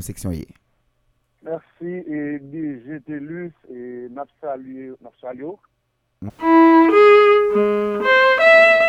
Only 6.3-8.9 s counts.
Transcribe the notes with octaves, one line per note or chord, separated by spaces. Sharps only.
E4
G#4
G#3
C5
E5